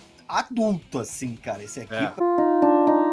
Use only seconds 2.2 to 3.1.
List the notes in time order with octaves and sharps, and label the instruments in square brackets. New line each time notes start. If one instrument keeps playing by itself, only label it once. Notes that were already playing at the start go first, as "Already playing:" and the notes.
Already playing: [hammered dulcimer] F4
D#4
D4
D#4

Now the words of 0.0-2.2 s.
adulto, assim, cara. Esse aqui, é.